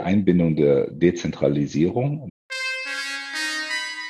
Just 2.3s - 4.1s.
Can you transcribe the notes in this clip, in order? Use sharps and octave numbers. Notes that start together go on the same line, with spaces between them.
C5
C#4
D#4
B5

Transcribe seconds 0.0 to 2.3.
Einbindung der Dezentralisierung.